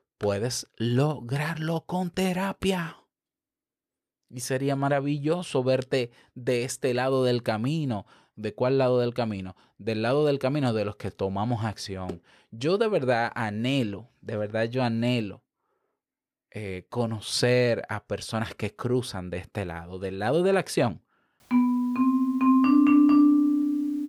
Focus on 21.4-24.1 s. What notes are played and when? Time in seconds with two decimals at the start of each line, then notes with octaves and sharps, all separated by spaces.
21.51 B3
21.96 C4
22.41 C4
22.64 D4
22.87 D4
23.09 D4